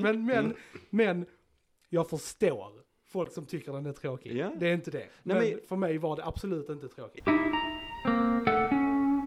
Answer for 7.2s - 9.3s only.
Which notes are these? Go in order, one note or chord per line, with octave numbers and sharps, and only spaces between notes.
D#4 E4 G4
A#5
A#3 C4
A3 A4 F#5
C#4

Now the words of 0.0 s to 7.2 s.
Men, men, Mm. men jag förstår folk som tycker den är tråkig. Ja. Det är inte det. Men, men- för mig var det absolut inte tråkigt.